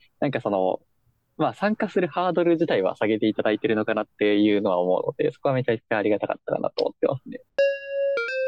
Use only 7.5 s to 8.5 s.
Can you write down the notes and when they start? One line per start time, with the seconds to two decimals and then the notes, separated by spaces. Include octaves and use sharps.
7.59 C#5
8.17 A#4
8.28 C5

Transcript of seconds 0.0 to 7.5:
なんかその、まあ参加するハードル自体は下げていただいているのかなっていうのは思うので、そこはめちゃくちゃありがたかったかなと思ってますね。